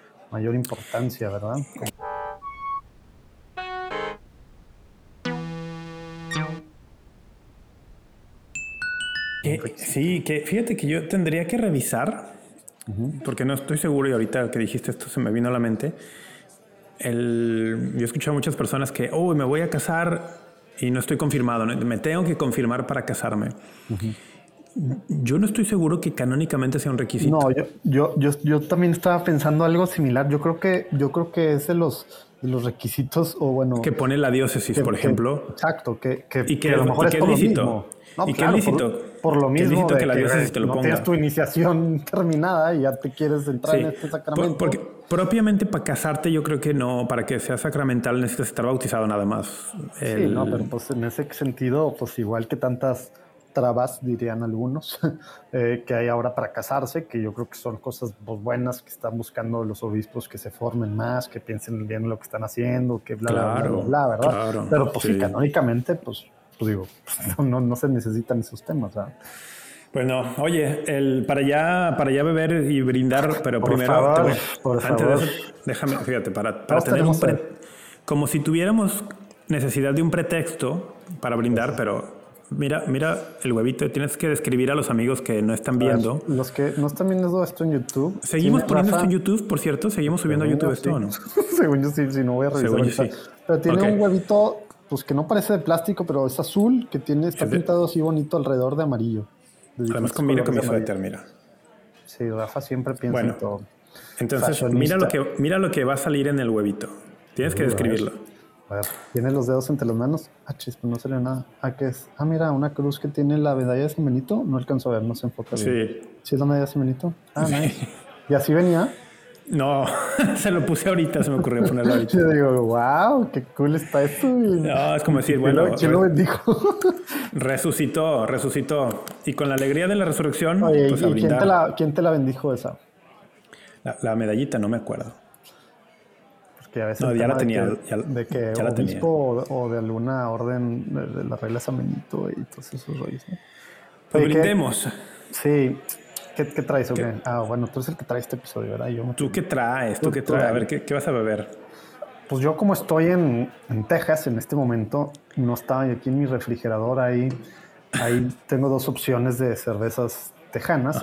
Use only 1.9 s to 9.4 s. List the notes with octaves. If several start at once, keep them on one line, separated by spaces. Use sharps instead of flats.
G#4 A4 B4 D5 G5
C#6
F#4
D#3 G#3 C4 D#4 G#4 A4
E3 B3
D#3 D6 A#6
E7
F#6
F#7
A6